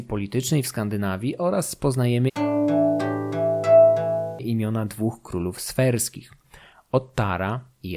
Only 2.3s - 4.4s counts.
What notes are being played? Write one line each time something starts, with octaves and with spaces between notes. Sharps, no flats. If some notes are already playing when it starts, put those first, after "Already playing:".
A2 D4
E3
A2 G4
E3
A2 E5
E3